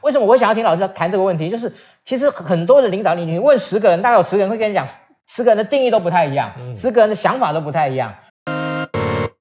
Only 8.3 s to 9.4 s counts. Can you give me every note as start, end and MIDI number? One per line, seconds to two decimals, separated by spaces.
8.47 8.84 51
8.47 8.84 60
8.47 8.84 77
8.94 9.26 42
8.94 9.26 45
8.94 9.26 50
8.94 9.26 58
8.94 9.26 72
8.94 9.26 85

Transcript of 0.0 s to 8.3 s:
为什么我会想要请老师谈这个问题？就是其实很多的领导力，你问十个人，大概有十个人会跟你讲，十个人的定义都不太一样，嗯、十个人的想法都不太一样。